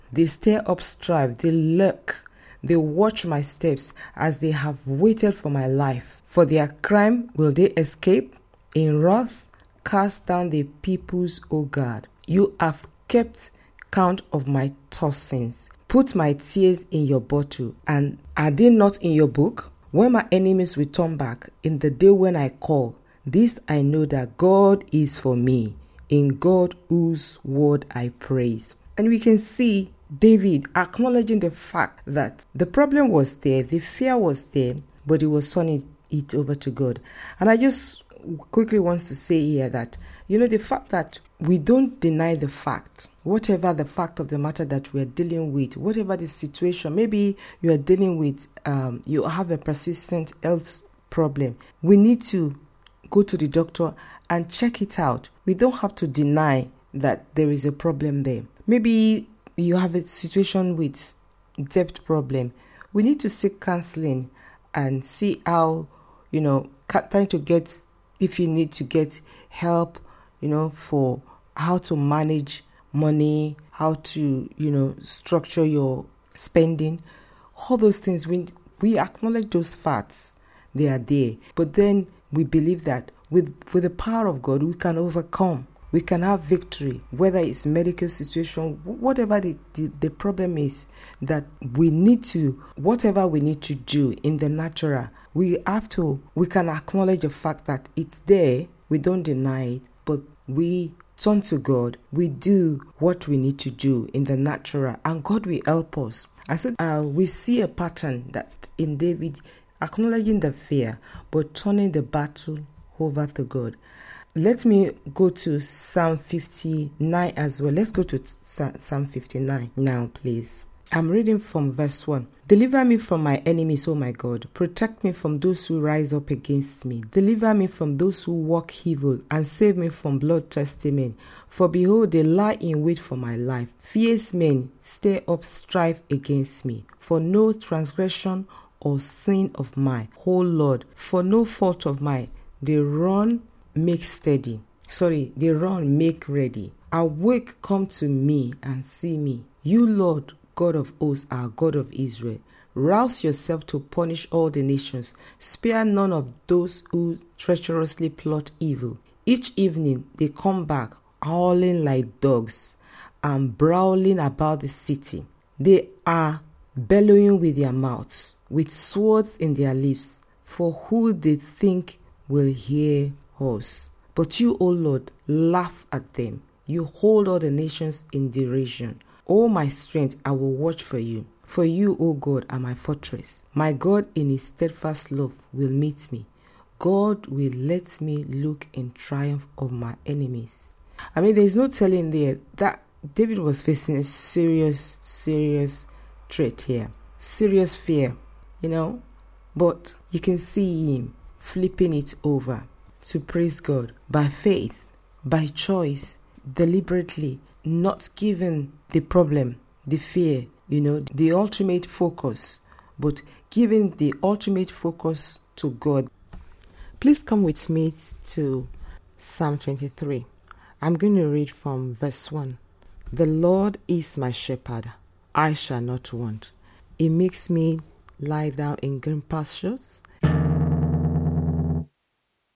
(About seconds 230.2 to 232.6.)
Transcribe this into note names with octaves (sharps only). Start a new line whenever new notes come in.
E2 D3 D#3